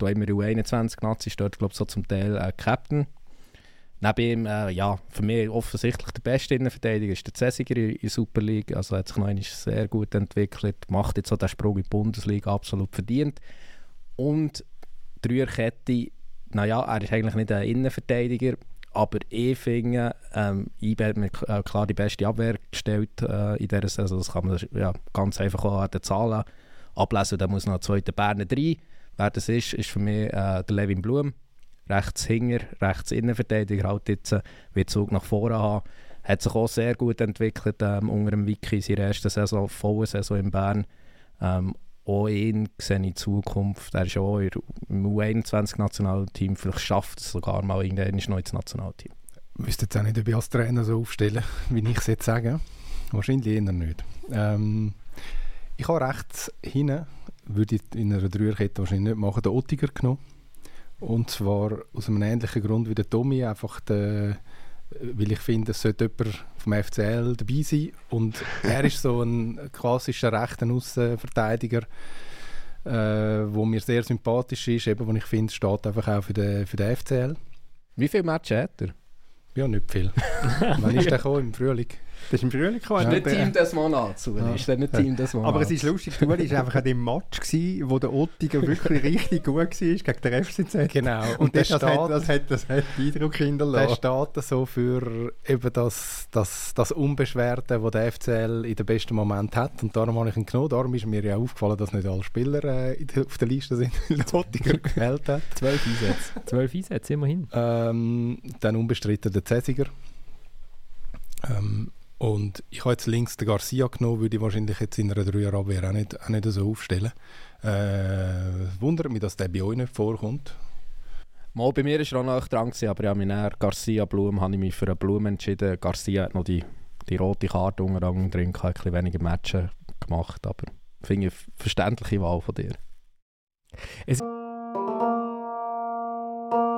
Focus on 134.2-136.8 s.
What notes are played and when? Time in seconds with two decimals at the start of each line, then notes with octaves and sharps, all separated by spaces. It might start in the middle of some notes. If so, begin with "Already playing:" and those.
Already playing: A#3
134.75 G3
134.88 A3
135.00 A#3
136.51 A#3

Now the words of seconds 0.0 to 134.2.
auch immer U21 Nazi, ist dort glaube so zum Teil äh, Captain. Neben ihm, äh, ja, für mich offensichtlich der beste Innenverteidiger ist der Cäsiger in der Super League. Also hat sich noch sehr gut entwickelt, macht jetzt auch den Sprung in die Bundesliga absolut verdient. Und Dreierkette naja, er ist eigentlich nicht ein Innenverteidiger, aber ich finde, ähm, IB hat mir äh, klar die beste Abwehr gestellt äh, in dieser Saison. Das kann man ja, ganz einfach auch an den Zahlen ablesen. Da muss noch ein zweiter Berner rein. Wer das ist, ist für mich äh, der Levin Blum. Rechts Hinger, rechts Innenverteidiger, halt jetzt äh, wird Zug nach vorne haben. Hat sich auch sehr gut entwickelt ähm, unter dem Wiki in seiner ersten Saison, vollen Saison in Bern. Ähm, auch ihn sehe in Zukunft. Er ist auch im U21-Nationalteam. Vielleicht schafft es sogar mal irgendwann noch ins Nationalteam. Wüsste jetzt auch nicht, ob ich als Trainer so aufstellen, wie ich es jetzt sage. Wahrscheinlich eher nicht. Ähm, ich habe rechts hinten, würde ich in einer Dreierkette wahrscheinlich nicht machen, den Ottiger genommen. Und zwar aus einem ähnlichen Grund wie der Tommy, einfach der weil ich finde, es sollte jemand vom FCL dabei sein. Und er ist so ein klassischer rechter Außenverteidiger, äh, wo mir sehr sympathisch ist, eben, wo ich finde, steht einfach auch für den, für den FCL. Wie viele Matches hat er? Ja, nicht viel. Wann ist der gekommen? Im Frühling? Das ist im Frühling gekommen. Ja. Ist nicht Team des Monats. Ja. Ist nicht Team des Monats. Aber es ist lustig, du warst einfach an dem Match gewesen, wo der Ottiger wirklich richtig gut war gegen den FCZ. Genau. Und, und das, das, hat, das, hat, das hat Eindruck hinterlassen. Der steht so für eben das, das, das Unbeschwerte, das der FCL in den besten Moment hat. Und darum habe ich ihn genommen. Darum ist mir ja aufgefallen, dass nicht alle Spieler äh, auf der Liste sind, weil der Ottiger gefällt hat. Zwölf Einsätze. Zwölf Einsätze, immerhin. Ähm, dann unbestritten der Zesiger. Ähm, und ich habe jetzt links den Garcia genommen, würde ich wahrscheinlich jetzt in einer Dreierabwehr auch nicht, auch nicht so aufstellen. Äh, wundert mich, dass der bei euch nicht vorkommt. Mal bei mir war er auch noch dran, aber ja, mit Garcia Blum habe ich mich für einen Blum entschieden. Garcia hat noch die, die rote Karte unter anderem drin, hat ein bisschen weniger Matches gemacht, aber finde ich eine verständliche Wahl von dir. Es